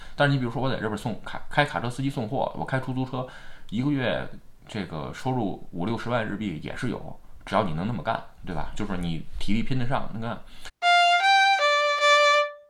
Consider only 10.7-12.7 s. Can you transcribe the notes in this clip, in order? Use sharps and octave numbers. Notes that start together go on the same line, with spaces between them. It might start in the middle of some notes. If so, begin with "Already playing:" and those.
F5
G5
D5
D5